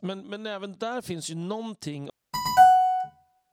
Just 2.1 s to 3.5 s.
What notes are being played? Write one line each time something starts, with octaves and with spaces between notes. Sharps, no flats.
B5
B5
F#5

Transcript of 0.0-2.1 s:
Men, men även där finns ju någonting